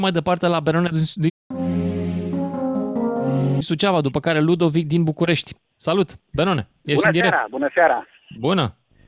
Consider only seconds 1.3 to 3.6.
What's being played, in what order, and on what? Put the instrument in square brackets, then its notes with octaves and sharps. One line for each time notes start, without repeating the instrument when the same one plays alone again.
[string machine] F#2 F3 G#3 [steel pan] C4
[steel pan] C#4
C4
G#3
A#3
[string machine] C#3 F#3 C#4 [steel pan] C4